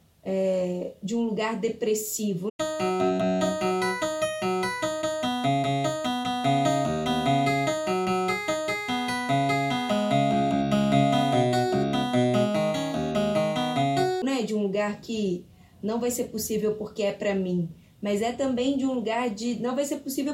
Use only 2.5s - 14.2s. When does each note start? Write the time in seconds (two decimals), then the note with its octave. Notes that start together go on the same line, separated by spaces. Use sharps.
2.60 D#4
2.80 F#3
3.00 F#2
3.20 F#2
3.41 D#4
3.61 F#3
3.82 B4
4.02 D#4
4.22 D#5
4.42 F#3
4.63 B4
4.83 D#4
5.03 D#4
5.23 B3
5.44 C#3
5.64 C#3
5.85 D#4
6.05 B3
6.25 B3
6.45 C#3
6.65 D#4
6.85 D#2
7.06 B3
7.26 C#3
7.47 G#4
7.67 D#4
7.87 F#3
8.07 F#3
8.28 G#4
8.48 D#4
8.68 G#4
8.89 B3
9.08 B4
9.29 C#3
9.49 G#4
9.71 B3
9.90 G#3
10.11 C#3
10.31 C#2
10.51 C#2
10.72 G#3
10.92 C#3
11.13 B3
11.33 B2
11.53 F#4
11.73 C#2
11.93 B3
12.14 B2
12.34 G#3
12.55 D#3
12.74 C#4
12.94 D#2
13.15 G#3
13.35 D#3
13.56 B3
13.76 C#3
13.97 F#4